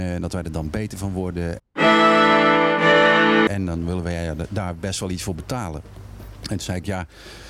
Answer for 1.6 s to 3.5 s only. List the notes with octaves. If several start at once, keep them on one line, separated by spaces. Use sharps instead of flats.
E3 A3 D4 E5
E3 A3 D4 D5